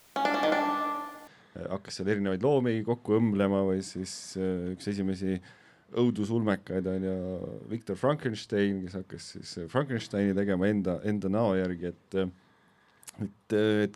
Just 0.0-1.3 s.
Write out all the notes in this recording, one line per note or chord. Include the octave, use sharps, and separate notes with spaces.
C#4
D4
C#4
D#3
D4